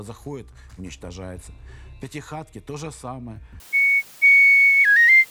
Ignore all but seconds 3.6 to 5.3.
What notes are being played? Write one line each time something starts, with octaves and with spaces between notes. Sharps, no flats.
C#7
C#7
G#6
A#6
C7